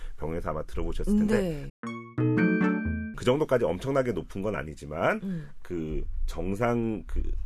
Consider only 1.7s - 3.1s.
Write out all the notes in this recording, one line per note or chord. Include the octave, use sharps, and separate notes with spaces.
A#2 C#6
B2 D#4 A4
F3 F#3 A3 F#4 G6 D7
F#3 D4 A4
E2